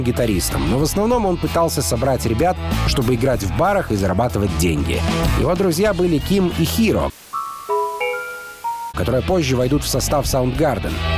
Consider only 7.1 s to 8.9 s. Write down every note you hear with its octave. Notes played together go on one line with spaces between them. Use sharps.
C#6 D6 E6
G#4 E5 B5
B4 G#5 C#7 D7 F7
F6
A#5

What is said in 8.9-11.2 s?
которые позже войдут в состав Soundgarden.